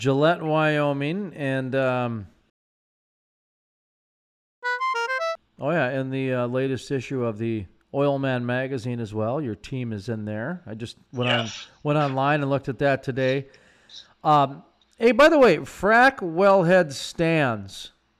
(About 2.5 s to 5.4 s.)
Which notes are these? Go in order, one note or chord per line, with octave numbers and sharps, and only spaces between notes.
B4
C6
A#4
C5
E5